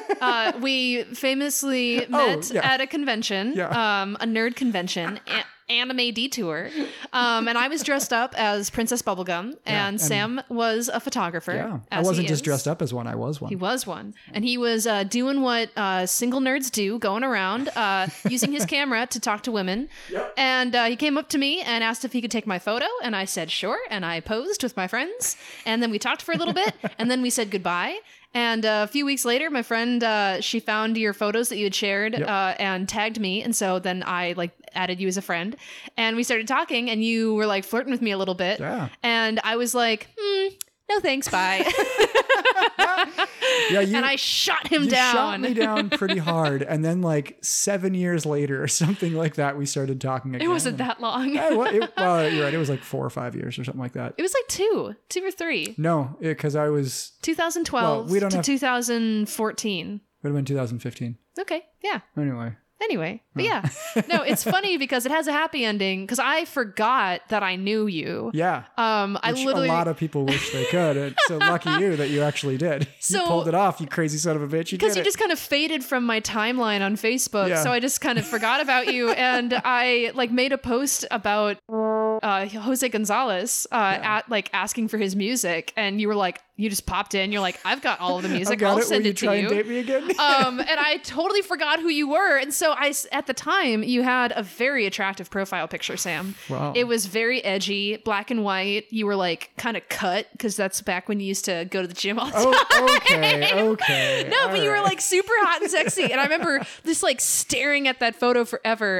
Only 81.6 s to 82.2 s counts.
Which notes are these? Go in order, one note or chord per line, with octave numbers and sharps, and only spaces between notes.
A3